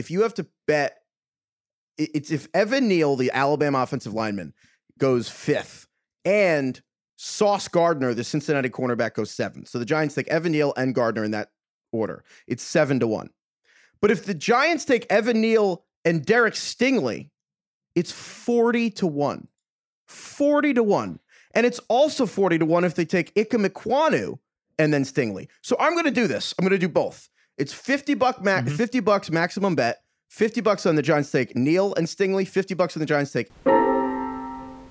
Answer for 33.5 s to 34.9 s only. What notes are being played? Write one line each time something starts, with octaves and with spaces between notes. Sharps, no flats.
C4 G4 A4 A5 A#5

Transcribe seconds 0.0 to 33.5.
If you have to bet it's if Evan Neal, the Alabama offensive lineman, goes fifth and Sauce Gardner, the Cincinnati cornerback, goes seventh. So the Giants take Evan Neal and Gardner in that order. It's seven to one. But if the Giants take Evan Neal and Derek Stingley, it's 40 to 1. 40 to 1. And it's also 40 to 1 if they take Ikem Ekwonu and then Stingley. So I'm going to do this. I'm going to do both. It's 50 buck ma- 50 bucks maximum bet. 50 bucks on the Giants take Neal and Stingley, 50 bucks on the Giants take